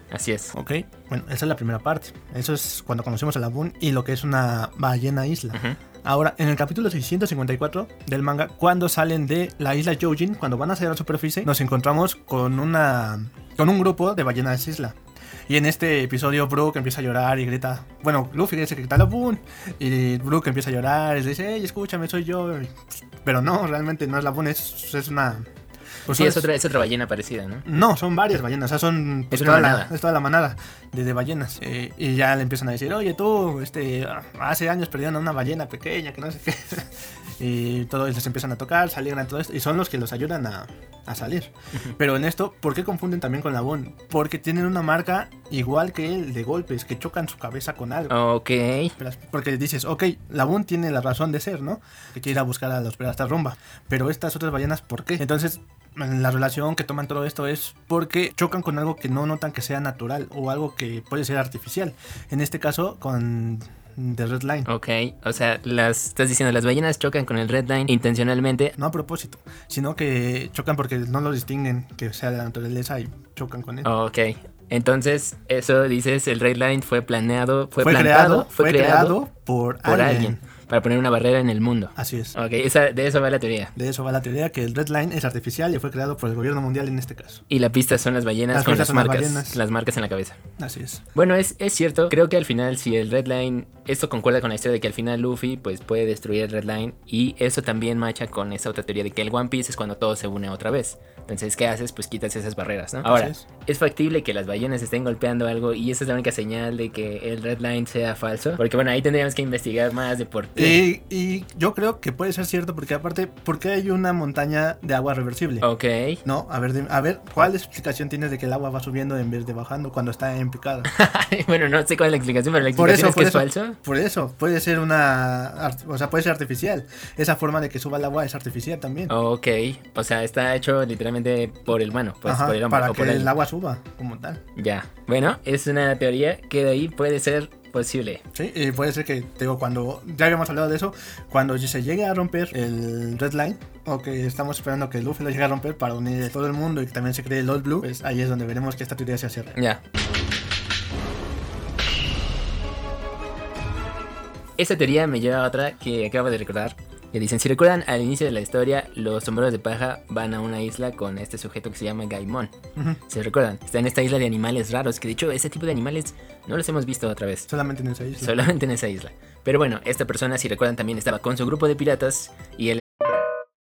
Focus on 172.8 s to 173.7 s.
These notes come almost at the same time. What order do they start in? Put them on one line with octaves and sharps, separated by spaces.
D5 C6 B4 D#5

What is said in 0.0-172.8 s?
Así es. Ok, bueno, esa es la primera parte. Eso es cuando conocemos a la Boon y lo que es una ballena isla. Ahora, en el capítulo 654 del manga, cuando salen de la isla Yojin, cuando van a salir a la superficie, nos encontramos con una con un grupo de ballenas isla. Y en este episodio Brook empieza a llorar y grita, bueno, Luffy dice que la Boon y Brook empieza a llorar y le dice, hey, escúchame, soy yo. Pero no, realmente no es la Boon, es, es una... pues sí, son- es otra, es otra ballena parecida, ¿no? no, son varias ballenas, o sea, son pues, Es toda, la, manada. es toda la manada de, de ballenas. Eh, y ya le empiezan a decir, oye, tú, este, hace años perdieron a una ballena pequeña, que no sé qué. y todos les empiezan a tocar, salieron a todo esto, y son los que los ayudan a, a salir. Pero en esto, ¿por qué confunden también con la? Porque tienen una marca igual que el de golpes, que chocan su cabeza con algo. Ok. Porque dices, ok, la tiene la razón de ser, ¿no? Que quiere ir a buscar a los piratas rumba. Pero estas otras ballenas, ¿por qué? Entonces, la relación que toman todo esto es porque chocan con algo que no notan que sea natural o algo que puede ser artificial. En este caso, con The Red Line. Ok, o sea, las estás diciendo, las ballenas chocan con el Red Line intencionalmente. No a propósito, sino que chocan porque no lo distinguen que sea de la naturaleza y chocan con él. Ok, entonces eso dices, el Red Line fue planeado, fue, fue plantado, creado, fue creado por, por alguien. alguien para poner una barrera en el mundo. Así es. Ok, esa, de eso va la teoría. De eso va la teoría que el Red Line es artificial y fue creado por el gobierno mundial en este caso. Y la pista son las ballenas Las con las son las marcas, ballenas. las marcas en la cabeza. Así es. Bueno, es, es cierto, creo que al final si el Red Line, esto concuerda con la historia de que al final Luffy pues puede destruir el Red Line y eso también macha con esa otra teoría de que el One Piece es cuando todo se une otra vez. Entonces, ¿qué haces? Pues quitas esas barreras, ¿no? Ahora, es. es. factible que las ballenas estén golpeando algo y esa es la única señal de que el Red Line sea falso. Porque bueno, ahí tendríamos que investigar más de por. Y, y yo creo que puede ser cierto porque aparte, ¿por qué hay una montaña de agua reversible? Ok. No, a ver, a ver, ¿cuál explicación tienes de que el agua va subiendo en vez de bajando cuando está en picada? bueno, no sé cuál es la explicación, pero la Por explicación eso, es que por es eso, falso. por eso, puede ser una, o sea, puede ser artificial. Esa forma de que suba el agua es artificial también. Ok, o sea, está hecho literalmente por el humano, pues Ajá, por el hombre para o que por el agua suba como tal. Ya, bueno, es una teoría que de ahí puede ser posible. Sí, y puede ser que, te digo, cuando, ya habíamos hablado de eso, cuando se llegue a romper el Red Line, o que estamos esperando que Luffy lo llegue a romper para unir a todo el mundo y que también se cree el Old Blue, pues ahí es donde veremos que esta teoría se real. Ya. Esta teoría me lleva a otra que acabo de recordar. Que dicen, si recuerdan, al inicio de la historia, los sombreros de paja van a una isla con este sujeto que se llama Gaimon. Ujú. ¿Se recuerdan? Está en esta isla de animales raros, que de hecho ese tipo de animales no los hemos visto otra vez. Solamente en esa isla. Solamente en esa isla. Pero bueno, esta persona, si recuerdan, también estaba con su grupo de piratas y él